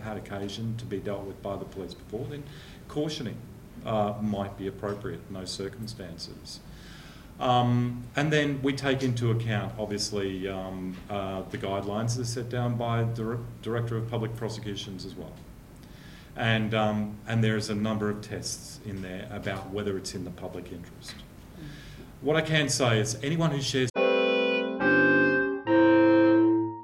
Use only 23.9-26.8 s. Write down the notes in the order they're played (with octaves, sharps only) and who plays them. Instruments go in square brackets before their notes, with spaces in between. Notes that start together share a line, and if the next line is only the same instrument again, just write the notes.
[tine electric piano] G3 A3 C4 [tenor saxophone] B4
[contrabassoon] G1 [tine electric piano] C#4 G4 [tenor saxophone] C5
[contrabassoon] A2 [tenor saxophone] C4 [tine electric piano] A#5